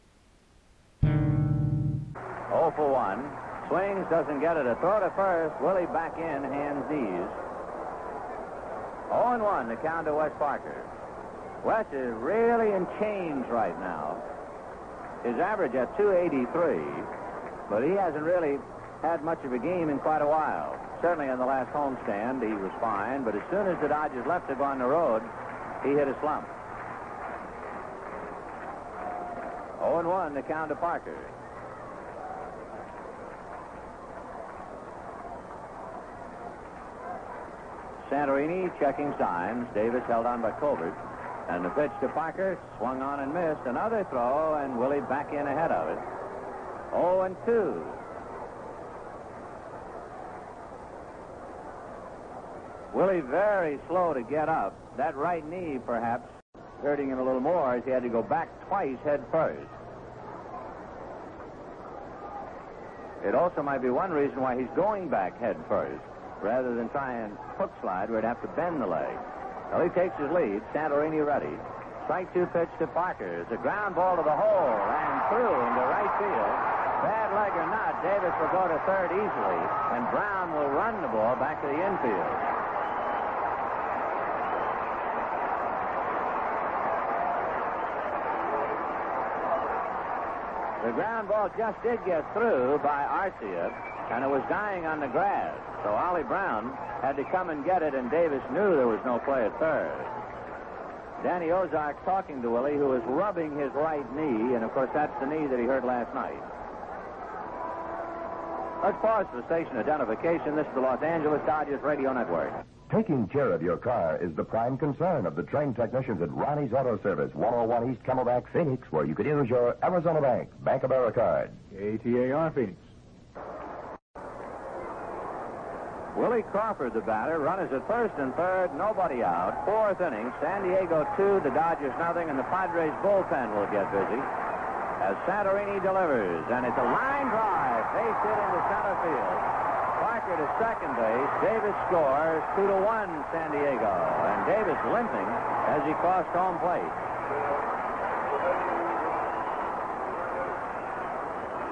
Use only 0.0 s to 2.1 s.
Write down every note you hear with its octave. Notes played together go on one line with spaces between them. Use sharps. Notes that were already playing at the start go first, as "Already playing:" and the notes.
B1 A2 D3 D#3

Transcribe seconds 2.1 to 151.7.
0 for 1. Swings, doesn't get it. A throw to first. Willie back in, hands knees. 0 and 1, the count to Wes Parker. Wes is really in chains right now. His average at 283, but he hasn't really had much of a game in quite a while. Certainly on the last homestand, he was fine, but as soon as the Dodgers left go on the road, he hit a slump. 0 and 1, the count to Parker. Santorini checking signs. Davis held on by Colbert. And the pitch to Parker swung on and missed. Another throw, and Willie back in ahead of it. 0 and 2. Willie very slow to get up. That right knee, perhaps, hurting him a little more as he had to go back twice head first. It also might be one reason why he's going back head first rather than try and hook slide where he'd have to bend the leg. Well, he takes his lead. Santorini ready. Strike two pitch to Parker. It's a ground ball to the hole and through into right field. Bad leg or not, Davis will go to third easily, and Brown will run the ball back to the infield. The ground ball just did get through by Arcia, and it was dying on the grass. So Ollie Brown had to come and get it, and Davis knew there was no play at third. Danny Ozark talking to Willie, who was rubbing his right knee, and of course that's the knee that he hurt last night. Let's pause for station identification. This is the Los Angeles Dodgers Radio Network. Taking care of your car is the prime concern of the trained technicians at Ronnie's Auto Service, 101 East Camelback, Phoenix, where you could use your Arizona Bank, Bank Americard. KTAR Phoenix. Willie Crawford, the batter, runners at first and third, nobody out. Fourth inning, San Diego two, the Dodgers nothing, and the Padres bullpen will get busy as Santorini delivers, and it's a line drive, base hit into center field. Parker to second base. Davis scores two to one, San Diego, and Davis limping as he crossed home plate.